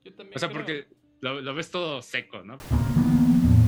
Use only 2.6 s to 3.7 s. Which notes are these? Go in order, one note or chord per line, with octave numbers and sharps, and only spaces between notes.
D1 C#2 C3 A#3
D#3 F3 A#3 B3
E2 A2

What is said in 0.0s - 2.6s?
Yo también. O sea, creo. porque lo, lo ves todo seco, ¿no?